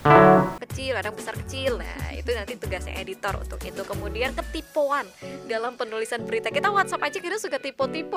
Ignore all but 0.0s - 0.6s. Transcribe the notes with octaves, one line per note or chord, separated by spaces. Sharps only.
D3 F#3 E4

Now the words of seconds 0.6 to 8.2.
kecil kadang besar kecil. Nah itu nanti tugasnya editor untuk itu. Kemudian ketipuan dalam penulisan berita. Kita WhatsApp aja kita suka tipe-tipe